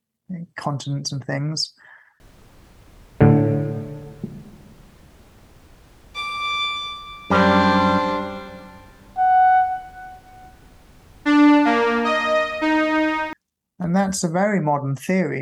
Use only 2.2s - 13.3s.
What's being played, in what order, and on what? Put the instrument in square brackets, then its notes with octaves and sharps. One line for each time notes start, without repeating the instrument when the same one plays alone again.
[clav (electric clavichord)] A2 D3
[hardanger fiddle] D6
[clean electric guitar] F#2 G3 [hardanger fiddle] D4 C5
[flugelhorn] F#5
[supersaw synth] D4
A#3
D#5
D#4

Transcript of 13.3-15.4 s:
And that's a very modern theory.